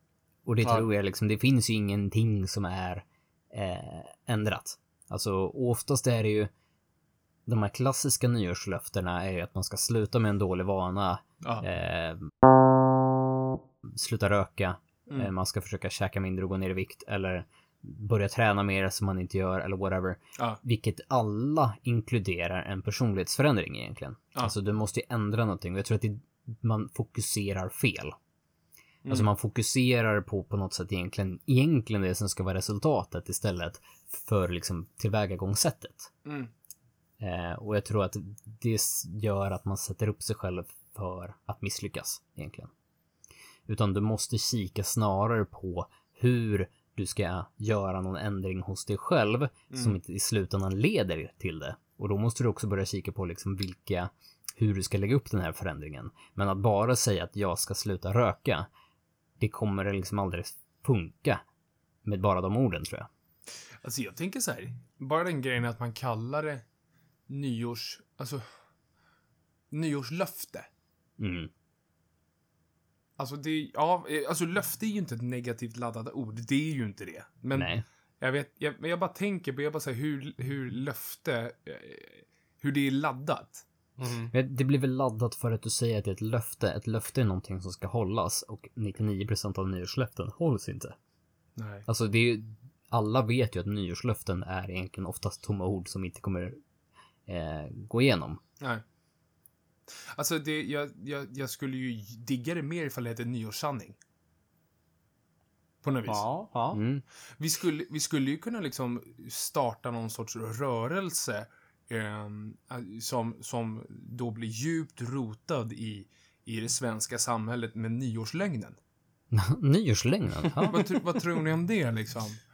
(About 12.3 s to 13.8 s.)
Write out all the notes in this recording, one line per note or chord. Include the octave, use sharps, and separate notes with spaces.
C3